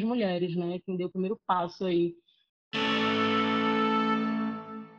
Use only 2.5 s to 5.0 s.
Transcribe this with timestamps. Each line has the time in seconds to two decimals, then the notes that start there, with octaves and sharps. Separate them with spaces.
2.74 A3 C#4 A4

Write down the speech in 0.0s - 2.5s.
mulheres, né? Quem deu o primeiro passo aí